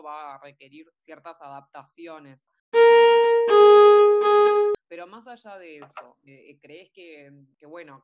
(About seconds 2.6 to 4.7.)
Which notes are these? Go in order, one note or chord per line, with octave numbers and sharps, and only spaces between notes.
A#4
G#4
G#4